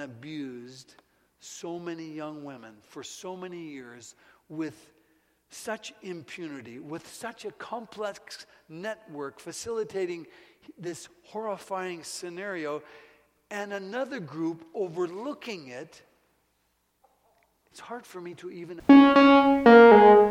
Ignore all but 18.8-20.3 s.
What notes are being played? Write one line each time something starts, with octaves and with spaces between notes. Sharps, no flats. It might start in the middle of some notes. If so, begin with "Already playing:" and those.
C#4
C#4
A#3
G#3